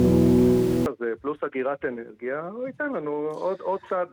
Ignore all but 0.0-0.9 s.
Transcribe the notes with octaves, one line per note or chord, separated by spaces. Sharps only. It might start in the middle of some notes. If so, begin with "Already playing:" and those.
Already playing: E2 B2 F#3